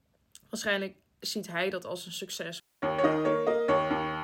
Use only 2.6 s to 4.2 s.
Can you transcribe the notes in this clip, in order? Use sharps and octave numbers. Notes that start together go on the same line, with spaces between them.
D#2 C#5
C#5
D#3 D#5
A#3 C#5
A#3 D#5
D#2 C#5
D#2